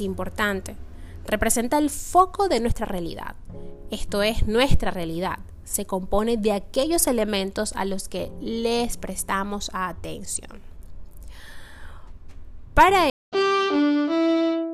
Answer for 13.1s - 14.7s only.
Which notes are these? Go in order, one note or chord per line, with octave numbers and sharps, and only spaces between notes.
G4
D4
E4